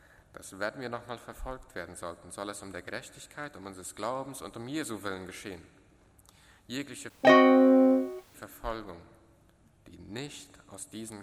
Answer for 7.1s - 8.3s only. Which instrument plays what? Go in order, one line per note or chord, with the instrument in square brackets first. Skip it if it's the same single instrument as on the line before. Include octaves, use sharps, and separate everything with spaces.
[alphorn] C4 [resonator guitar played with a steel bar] F#4 D#5 G5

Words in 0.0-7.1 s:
dass wenn wir nochmal verfolgt werden sollten, soll es um der Gerechtigkeit, um unseres Glaubens und um Jesu willen geschehen. Jegliche